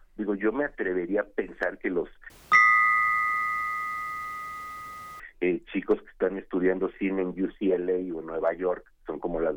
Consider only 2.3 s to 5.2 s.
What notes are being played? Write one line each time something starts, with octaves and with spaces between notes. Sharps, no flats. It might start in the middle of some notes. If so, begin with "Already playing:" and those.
D#6 B6 C7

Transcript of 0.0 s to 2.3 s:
Digo, yo me atrevería a pensar que los